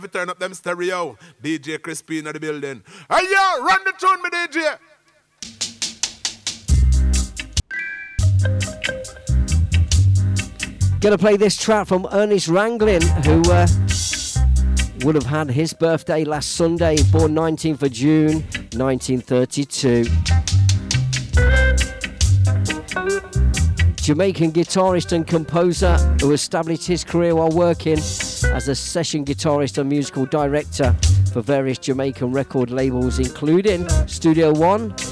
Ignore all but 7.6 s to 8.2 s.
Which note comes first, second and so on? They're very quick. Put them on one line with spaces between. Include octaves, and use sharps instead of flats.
G6 B6 G#6 D7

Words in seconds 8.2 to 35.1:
Gonna play this track from Ernest Ranglin, who uh, would have had his birthday last Sunday, born 19th of June 1932. Jamaican guitarist and composer who established his career while working as a session guitarist and musical director for various Jamaican record labels, including Studio One